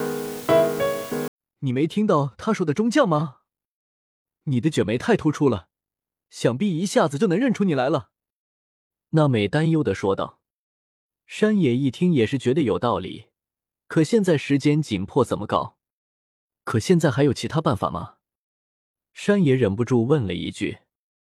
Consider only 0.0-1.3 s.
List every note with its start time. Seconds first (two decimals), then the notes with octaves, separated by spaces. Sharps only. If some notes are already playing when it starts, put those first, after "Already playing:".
Already playing: D#3 G#3 B3
0.49 D#3 G#3 B3 E4 E5
0.80 C#5
1.11 D#3 G#3 B3